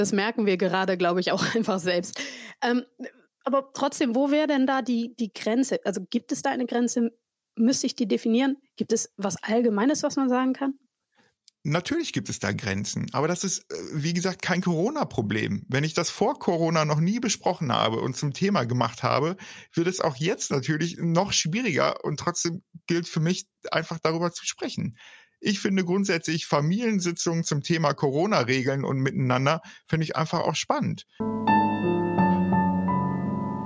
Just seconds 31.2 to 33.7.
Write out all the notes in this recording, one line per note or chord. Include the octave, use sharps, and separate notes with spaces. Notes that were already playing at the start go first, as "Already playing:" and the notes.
Already playing: G#1 A3 B5
G#2 A5
F3
F#2 A5
F#2 A5
C#3 B5
G#1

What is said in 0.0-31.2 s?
Das merken wir gerade, glaube ich, auch einfach selbst. Ähm, aber trotzdem, wo wäre denn da die, die Grenze? Also gibt es da eine Grenze? Müsste ich die definieren? Gibt es was Allgemeines, was man sagen kann? Natürlich gibt es da Grenzen, aber das ist, äh, wie gesagt, kein Corona-Problem. Wenn ich das vor Corona noch nie besprochen habe und zum Thema gemacht habe, wird es auch jetzt natürlich noch schwieriger und trotzdem gilt für mich einfach darüber zu sprechen. Ich finde grundsätzlich Familiensitzungen zum Thema Corona-Regeln und miteinander finde ich einfach auch spannend.